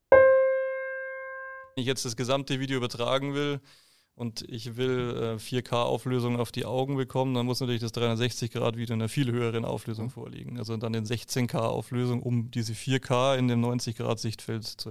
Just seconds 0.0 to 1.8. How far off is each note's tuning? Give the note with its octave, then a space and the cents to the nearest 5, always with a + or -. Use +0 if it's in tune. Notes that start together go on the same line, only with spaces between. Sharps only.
C5 +15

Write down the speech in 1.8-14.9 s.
ich jetzt das gesamte Video übertragen will, und ich will äh, 4K-Auflösung auf die Augen bekommen, dann muss natürlich das 360-Grad-Video in einer viel höheren Auflösung mhm. vorliegen. Also dann in 16K-Auflösung, um diese 4K in dem 90-Grad-Sichtfeld zu